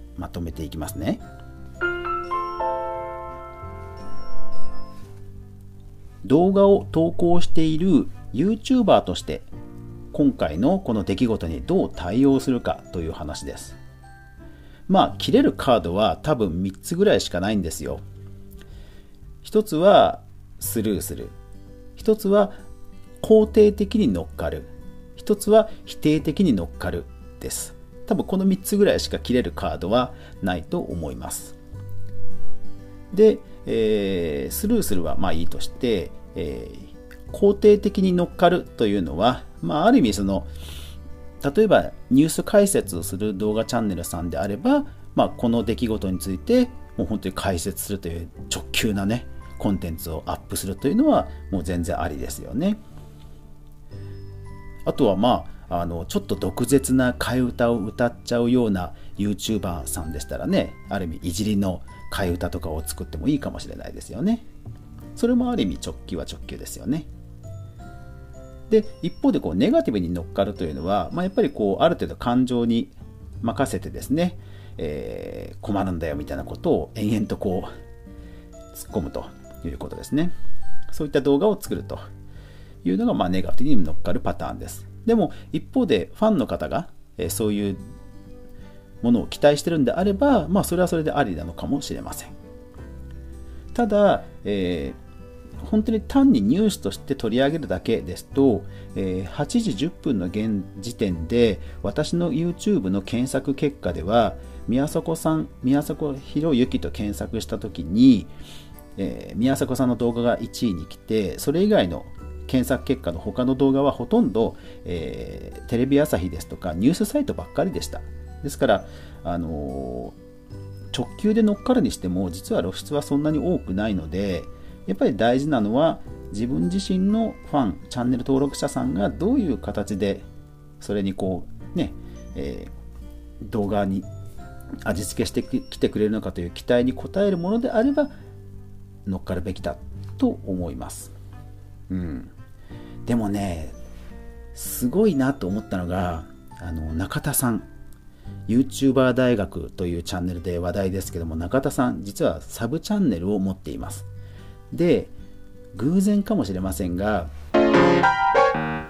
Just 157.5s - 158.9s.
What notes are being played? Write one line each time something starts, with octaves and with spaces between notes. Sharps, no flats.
A3 C#4 F4 D#5
G2 C#3 F3
G5 A#5 B5 F6 G6
A#4 C5 C#5 G5 G#5 C#6
D#2